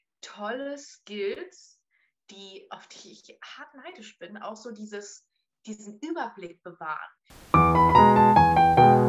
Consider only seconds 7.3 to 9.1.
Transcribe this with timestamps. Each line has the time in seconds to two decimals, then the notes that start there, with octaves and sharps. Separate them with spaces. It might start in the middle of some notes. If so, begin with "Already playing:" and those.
7.54 E2 D6
7.75 B5
7.89 B5
7.95 B2 G#3 A#5
8.16 A5
8.36 E2 G#5
8.56 G5
8.77 B2 G#3 G5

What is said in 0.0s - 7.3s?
tolle Skills, die, auf die ich hart neidisch bin, auch so dieses, diesen Überblick bewahren,